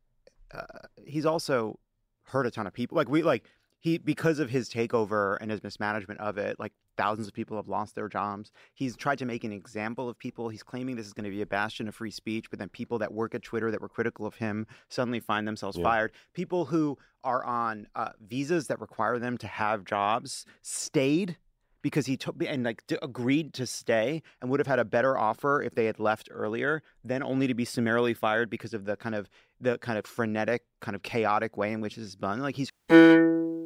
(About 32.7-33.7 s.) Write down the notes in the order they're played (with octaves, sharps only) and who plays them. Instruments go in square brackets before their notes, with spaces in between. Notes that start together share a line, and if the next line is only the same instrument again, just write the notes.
[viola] E3